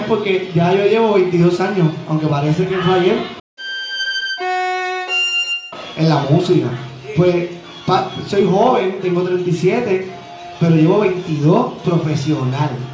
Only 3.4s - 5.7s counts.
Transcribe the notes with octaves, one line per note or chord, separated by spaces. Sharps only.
G6
F#4
F6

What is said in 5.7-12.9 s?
en la música. Pues pa- soy joven, tengo 37, pero llevo 22 profesional.